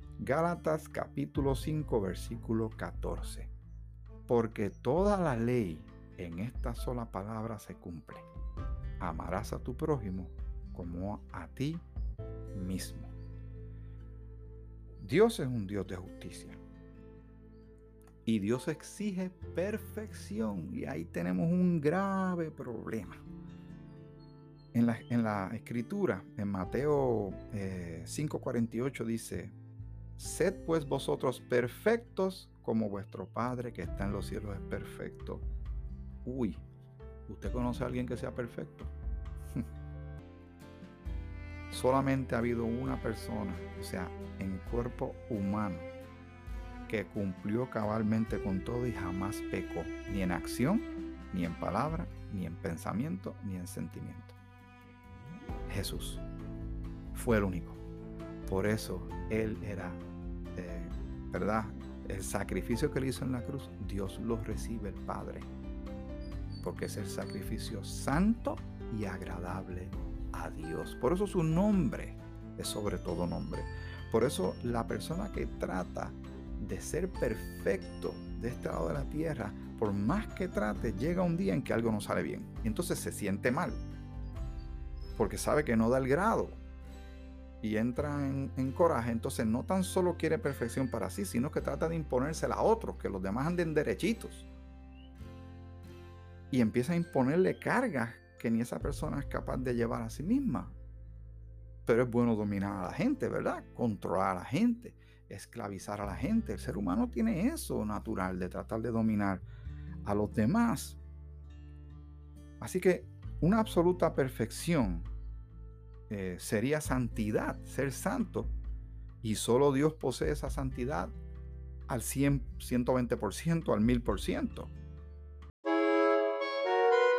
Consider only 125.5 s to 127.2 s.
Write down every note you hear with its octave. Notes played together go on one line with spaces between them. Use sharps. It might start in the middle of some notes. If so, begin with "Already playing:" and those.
E4 G#4 C#5
C#5 C#6
F#4 A#4
B4 B5 C6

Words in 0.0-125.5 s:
Gálatas capítulo 5 versículo 14. Porque toda la ley en esta sola palabra se cumple. Amarás a tu prójimo como a ti mismo. Dios es un Dios de justicia. Y Dios exige perfección. Y ahí tenemos un grave problema. En la, en la escritura, en Mateo 5:48 eh, dice, Sed pues vosotros perfectos como vuestro Padre que está en los cielos es perfecto. Uy, ¿usted conoce a alguien que sea perfecto? Solamente ha habido una persona, o sea, en cuerpo humano, que cumplió cabalmente con todo y jamás pecó, ni en acción, ni en palabra, ni en pensamiento, ni en sentimiento. Jesús fue el único. Por eso Él era, eh, ¿verdad? El sacrificio que Él hizo en la cruz, Dios lo recibe el Padre. Porque es el sacrificio santo y agradable a Dios. Por eso su nombre es sobre todo nombre. Por eso la persona que trata de ser perfecto de este lado de la tierra, por más que trate, llega un día en que algo no sale bien. Y entonces se siente mal porque sabe que no da el grado y entra en, coraje, entonces no tan solo quiere perfección para sí, sino que trata de imponérsela a otros, que los demás anden derechitos. Y empieza a imponerle cargas que ni esa persona es capaz de llevar a sí misma. Pero es bueno dominar a la gente, ¿verdad? Controlar a la gente, esclavizar a la gente. El ser humano tiene eso natural de tratar de dominar a los demás. Así que una absoluta perfección eh, sería santidad, ser santo. Y solo Dios posee esa santidad al 100, 120%, al 1000%.